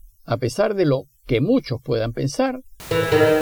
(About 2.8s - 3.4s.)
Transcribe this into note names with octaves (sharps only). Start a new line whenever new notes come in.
E3
D#3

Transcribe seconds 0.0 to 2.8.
a pesar de lo que muchos puedan pensar,